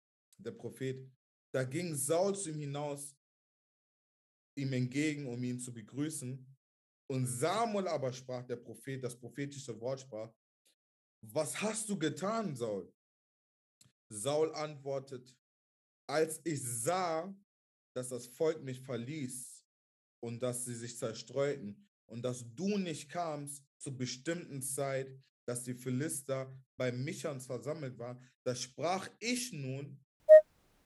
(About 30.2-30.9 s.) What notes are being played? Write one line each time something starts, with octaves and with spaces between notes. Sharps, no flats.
D#5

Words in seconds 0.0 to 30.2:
der Prophet. Da ging Saul zu ihm hinaus, ihm entgegen, um ihn zu begrüßen. Und Samuel aber sprach, der Prophet, das prophetische Wort sprach, was hast du getan, Saul? Saul antwortet, als ich sah, dass das Volk mich verließ und dass sie sich zerstreuten und dass du nicht kamst zur bestimmten Zeit, dass die Philister bei Michans versammelt waren, da sprach ich nun,